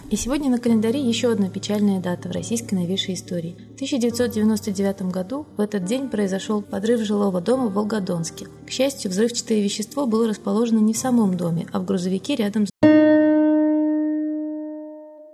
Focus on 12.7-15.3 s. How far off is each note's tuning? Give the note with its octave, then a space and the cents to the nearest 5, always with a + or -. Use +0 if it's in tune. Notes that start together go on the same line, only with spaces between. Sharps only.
D#4 -30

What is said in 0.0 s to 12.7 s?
И сегодня на календаре еще одна печальная дата в российской новейшей истории. В 1999 году в этот день произошел подрыв жилого дома в Волгодонске. К счастью, взрывчатое вещество было расположено не в самом доме, а в грузовике рядом с